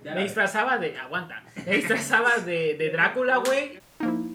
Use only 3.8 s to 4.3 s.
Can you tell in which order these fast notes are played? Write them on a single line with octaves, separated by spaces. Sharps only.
D#4 A#3 F3 E4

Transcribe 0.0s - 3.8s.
Me disfrazaba de. Aguanta. Me disfrazaba de, de Drácula, güey.